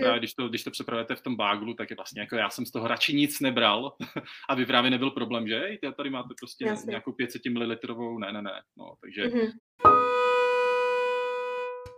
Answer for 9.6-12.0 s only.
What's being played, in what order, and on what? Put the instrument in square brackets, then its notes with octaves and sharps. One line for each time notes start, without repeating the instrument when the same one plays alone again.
[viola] B4 [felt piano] D#6